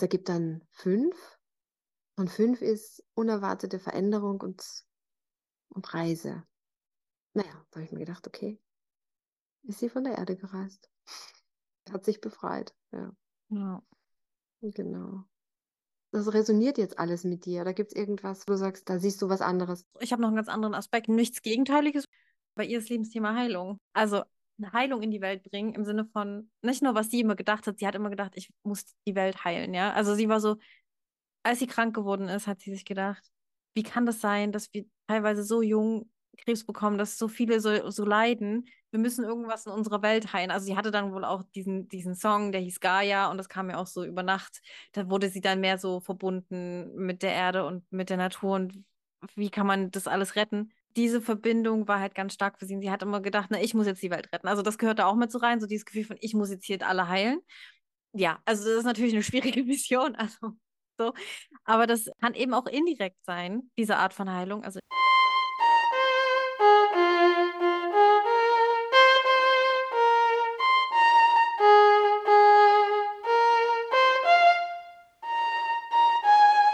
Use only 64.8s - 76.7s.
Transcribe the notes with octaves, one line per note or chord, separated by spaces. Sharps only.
C6
A#5
C5
G#4
F4
F4
G#4
A#4
C5
C5
A#4
C6
A#5
G#4
G#4
A#4
C5
F5
A#5
A#5
G#5